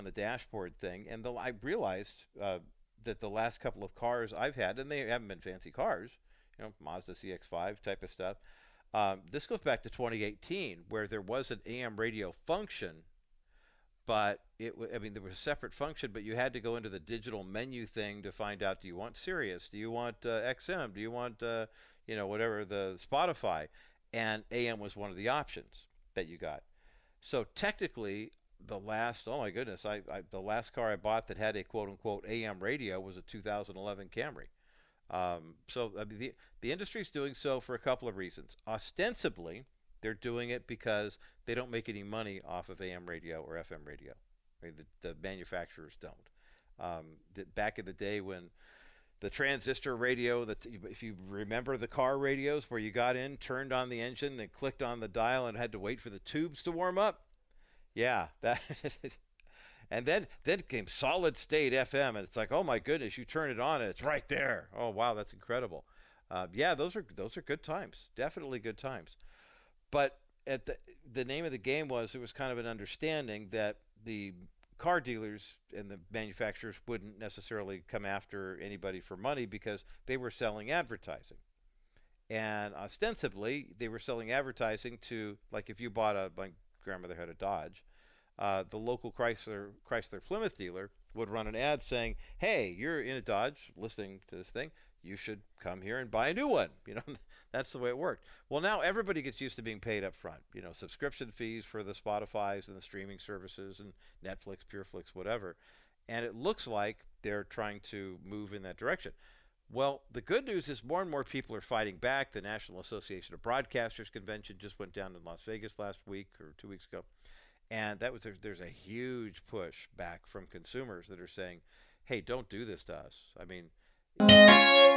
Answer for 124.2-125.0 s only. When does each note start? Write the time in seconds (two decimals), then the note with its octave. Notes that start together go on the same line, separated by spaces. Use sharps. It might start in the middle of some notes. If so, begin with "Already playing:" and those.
Already playing: G#3 C4
124.29 D#5
124.48 C#4 F4 C#5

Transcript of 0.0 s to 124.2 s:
and the dashboard thing. And the, I realized uh, that the last couple of cars I've had, and they haven't been fancy cars, you know, Mazda CX5 type of stuff. Um, this goes back to 2018, where there was an AM radio function, but it, I mean, there was a separate function, but you had to go into the digital menu thing to find out: do you want Sirius? Do you want uh, XM? Do you want, uh, you know, whatever the Spotify? And AM was one of the options that you got. So technically, the last oh my goodness I, I, the last car i bought that had a quote unquote am radio was a 2011 camry um, so I mean, the, the industry is doing so for a couple of reasons. Ostensibly they're doing it because they don't make any money off of am radio or fm radio. I mean, the, the manufacturers don't. Um, the, back in the day when the transistor radio that if you remember the car radios where you got in turned on the engine and clicked on the dial and had to wait for the tubes to warm up? Yeah, that. and then then came solid state FM, and it's like, oh my goodness, you turn it on, and it's right there. Oh wow, that's incredible. Uh, yeah, those are those are good times, definitely good times. But at the the name of the game was it was kind of an understanding that the car dealers and the manufacturers wouldn't necessarily come after anybody for money because they were selling advertising. And ostensibly, they were selling advertising to, like, if you bought a, my grandmother had a Dodge, uh, the local Chrysler Chrysler Plymouth dealer would run an ad saying, "Hey, you're in a Dodge, listening to this thing. You should come here and buy a new one." You know, that's the way it worked. Well, now everybody gets used to being paid up front. You know, subscription fees for the Spotify's and the streaming services and Netflix, PureFlix, whatever. And it looks like they're trying to move in that direction. Well, the good news is more and more people are fighting back. The National Association of Broadcasters convention just went down in Las Vegas last week or two weeks ago and that was there's, there's a huge push back from consumers that are saying, "Hey, don't do this to us." I mean,